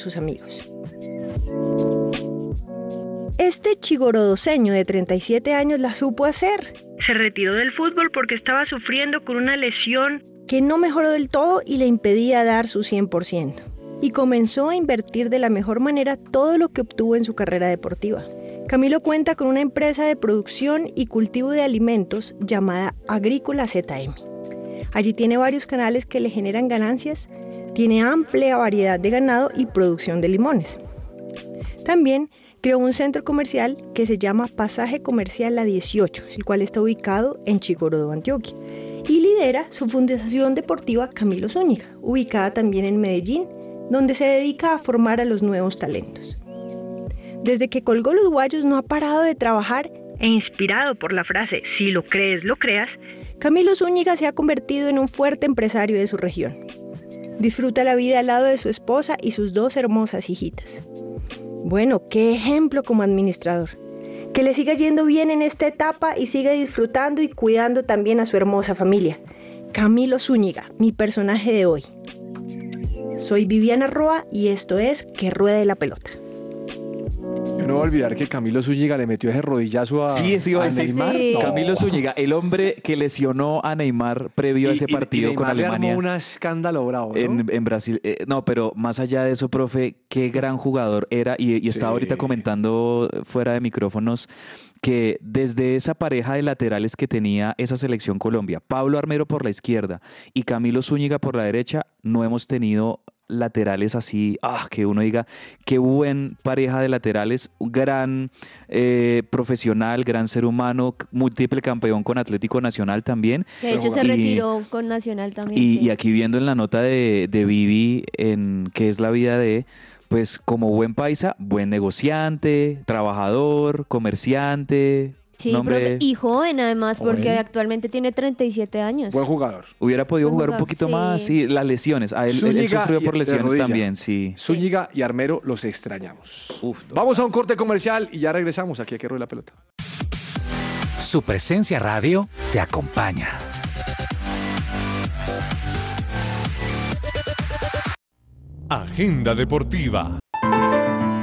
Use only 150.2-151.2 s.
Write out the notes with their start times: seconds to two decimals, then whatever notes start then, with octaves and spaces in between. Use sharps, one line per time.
150.34 A5
150.42 A2 C5 C6
150.52 A4 A5
150.57 A2 C5 C6
150.72 D4 D5 D6
150.86 A2
151.01 A2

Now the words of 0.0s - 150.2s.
sus amigos. Este chigorodoseño de 37 años la supo hacer. Se retiró del fútbol porque estaba sufriendo con una lesión que no mejoró del todo y le impedía dar su 100%. Y comenzó a invertir de la mejor manera todo lo que obtuvo en su carrera deportiva. Camilo cuenta con una empresa de producción y cultivo de alimentos llamada Agrícola ZM. Allí tiene varios canales que le generan ganancias, tiene amplia variedad de ganado y producción de limones. También creó un centro comercial que se llama Pasaje Comercial La 18, el cual está ubicado en Chicorodo, Antioquia, y lidera su fundación deportiva Camilo Zúñiga, ubicada también en Medellín, donde se dedica a formar a los nuevos talentos. Desde que colgó los guayos no ha parado de trabajar e inspirado por la frase si lo crees, lo creas, Camilo Zúñiga se ha convertido en un fuerte empresario de su región. Disfruta la vida al lado de su esposa y sus dos hermosas hijitas. Bueno, qué ejemplo como administrador. Que le siga yendo bien en esta etapa y siga disfrutando y cuidando también a su hermosa familia. Camilo Zúñiga, mi personaje de hoy. Soy Viviana Roa y esto es Que Ruede la Pelota. No voy a olvidar que Camilo Zúñiga le metió ese rodillazo a, Sí, eso iba a a decir. Neymar. Sí. No. Camilo Zúñiga, el hombre que lesionó a Neymar previo a ese partido y con le Alemania. armó un escándalo bravo, ¿no? En, en Brasil. Eh, no, pero más allá de eso, profe, qué gran jugador era. Y, y estaba Sí. ahorita comentando fuera de micrófonos que desde esa pareja de laterales que tenía esa selección Colombia, Pablo Armero por la izquierda y Camilo Zúñiga por la derecha, no hemos tenido laterales así, ah, que uno diga, qué buen pareja de laterales, gran eh, profesional, gran ser humano, múltiple campeón con Atlético Nacional también. De hecho se Y- retiró con Nacional también. y, sí. y aquí viendo en la nota de, de Vivi, en qué es la vida de, pues como buen paisa, buen negociante, trabajador, comerciante. Sí, un hombre- profe, y joven además, porque Joven. actualmente tiene 37 años. Buen jugador. Hubiera podido Buen jugar un poquito sí. más, sí, las lesiones. A él, él- sufrió por lesiones también, sí. Zúñiga y Armero los extrañamos. Uf, Vamos a un corte comercial y ya regresamos aquí a Que Ruede la Pelota. Su presencia radio te acompaña. Agenda deportiva.